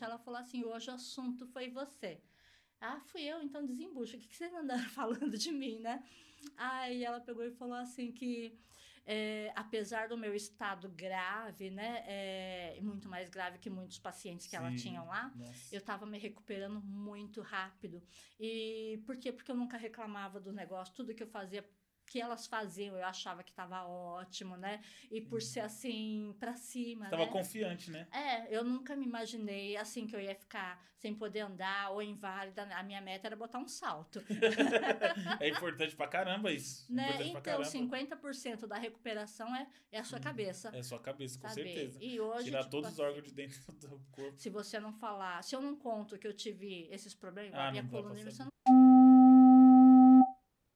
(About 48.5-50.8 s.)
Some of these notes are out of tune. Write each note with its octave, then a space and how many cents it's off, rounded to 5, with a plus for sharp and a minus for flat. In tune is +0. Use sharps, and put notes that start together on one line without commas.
C4 -25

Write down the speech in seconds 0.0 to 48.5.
Ela falou assim: hoje o assunto foi você. Ah, fui eu, então desembucha. O que, que vocês andaram falando de mim, né? Aí ela pegou e falou assim que é, apesar do meu estado grave, né, é, muito mais grave que muitos pacientes que ela Sim. tinha lá, Nossa. eu tava me recuperando muito rápido. E por quê? Porque eu nunca reclamava do negócio, tudo que eu fazia que elas faziam, eu achava que tava ótimo, né? E por ser assim pra cima, Você tava né? confiante, né? É, eu nunca me imaginei assim que eu ia ficar sem poder andar ou inválida. A minha meta era botar um salto. É importante pra caramba isso. Né? importante pra Então, caramba. 50% da recuperação é, é a sua cabeça. É sua cabeça, com sabe? certeza. E hoje, Tirar tipo, todos os órgãos de dentro do corpo. se você não falar, se eu não conto que eu tive esses problemas, Ah, a minha não coluna, você saber.